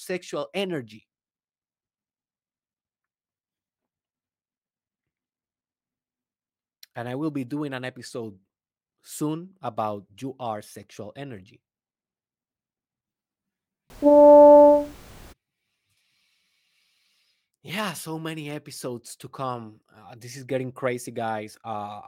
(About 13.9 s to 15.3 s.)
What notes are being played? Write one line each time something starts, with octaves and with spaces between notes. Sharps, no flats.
D4